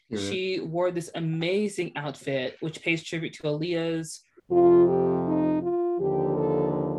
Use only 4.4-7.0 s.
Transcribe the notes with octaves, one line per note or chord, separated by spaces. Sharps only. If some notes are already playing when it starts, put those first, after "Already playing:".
F2 C3 F3 F4
G4
D#4
F4
D#2 D3 F3 G4
A4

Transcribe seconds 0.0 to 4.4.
Yeah. She wore this amazing outfit, which pays tribute to Aaliyah's